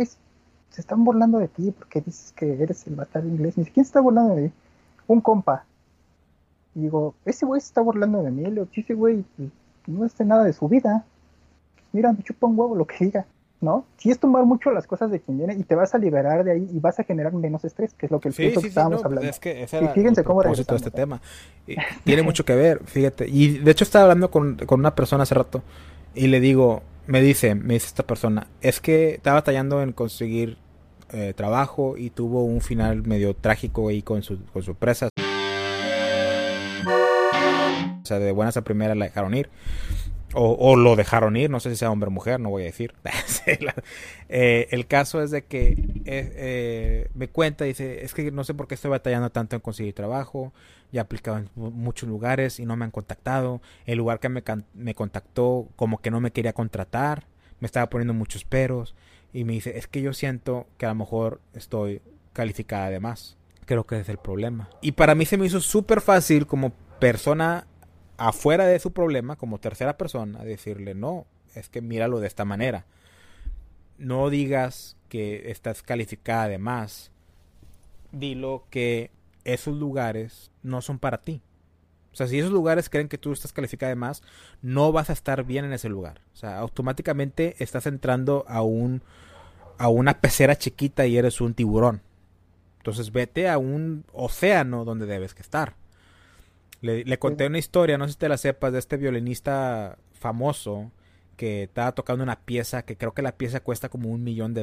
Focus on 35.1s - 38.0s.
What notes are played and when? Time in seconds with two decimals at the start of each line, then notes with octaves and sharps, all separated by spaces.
35.18 G2 G4 G6
35.83 A#3 C#5
36.86 F#4 B4 D5 A#5
37.33 E3 C4 C#4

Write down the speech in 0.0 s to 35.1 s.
se están burlando de ti porque dices que eres el bastardo inglés. Me dice, ¿quién está burlando de mí? Un compa. Y digo, ese güey se está burlando de mí. Le ese güey pues, no hace nada de su vida. Mira, me chupa un huevo lo que diga. ¿no? Sí es tomar mucho las cosas de quien viene y te vas a liberar de ahí y vas a generar menos estrés, que es lo que, el sí, que estábamos hablando. Es que ese fíjense cómo este ¿eh? tema. tiene mucho que ver, fíjate. Y de hecho estaba hablando con, con, una persona hace rato y le digo, me dice, me dice esta persona, es que estaba batallando en conseguir eh, trabajo y tuvo un final medio trágico ahí con su, con su empresa, o